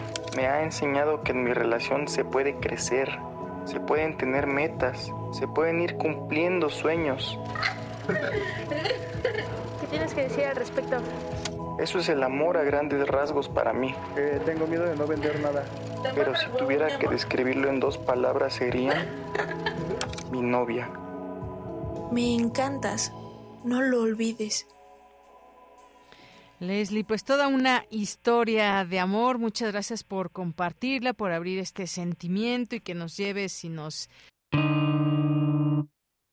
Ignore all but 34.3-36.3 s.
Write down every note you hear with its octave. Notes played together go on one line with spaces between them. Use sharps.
D3 D#4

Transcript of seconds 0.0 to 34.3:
Me ha enseñado que en mi relación se puede crecer, se pueden tener metas, se pueden ir cumpliendo sueños. ¿Qué tienes que decir al respecto? Eso es el amor a grandes rasgos para mí. Eh, tengo miedo de no vender nada. Pero si tuviera que describirlo en dos palabras sería mi novia. Me encantas. No lo olvides. Leslie, pues toda una historia de amor. Muchas gracias por compartirla, por abrir este sentimiento y que nos lleves y nos,